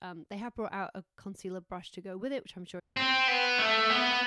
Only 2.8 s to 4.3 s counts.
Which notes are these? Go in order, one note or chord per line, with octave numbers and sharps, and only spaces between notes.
C4
B3
A3
B3